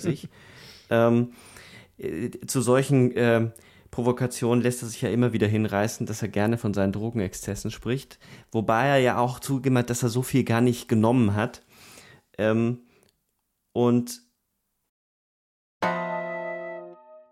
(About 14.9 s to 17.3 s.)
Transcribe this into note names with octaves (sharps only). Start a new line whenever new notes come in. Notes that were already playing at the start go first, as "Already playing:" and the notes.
F3 B3 F#4 D#5 E5 A5